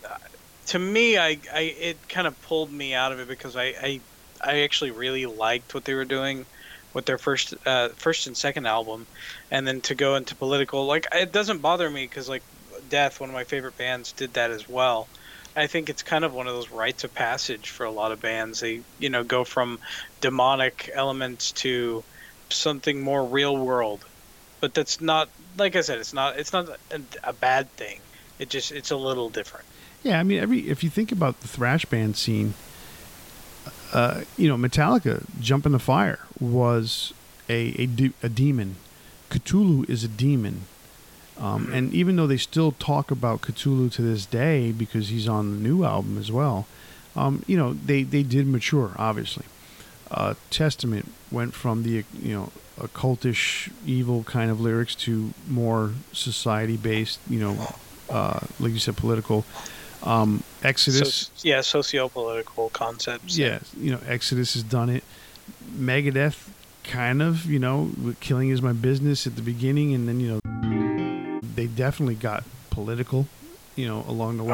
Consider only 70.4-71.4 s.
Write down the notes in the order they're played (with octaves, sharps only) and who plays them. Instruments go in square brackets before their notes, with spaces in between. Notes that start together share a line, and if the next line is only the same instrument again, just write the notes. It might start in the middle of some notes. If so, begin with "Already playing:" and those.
[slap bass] A2 [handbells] C4
[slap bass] A2
[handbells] D#4 G4
[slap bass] B2
[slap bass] F3 [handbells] C4
[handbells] D#4 G4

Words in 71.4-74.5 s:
they definitely got political, you know, along the way.